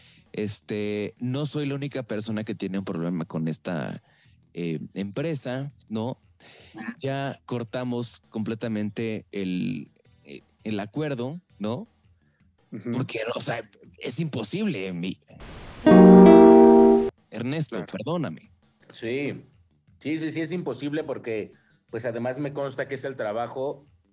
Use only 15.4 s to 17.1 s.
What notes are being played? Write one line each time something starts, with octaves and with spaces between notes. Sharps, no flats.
F#3 A#3 D#4 G4
E4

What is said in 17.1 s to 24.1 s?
Ernesto, perdóname. Sí, sí, sí, sí, es imposible porque, pues además me consta que es el trabajo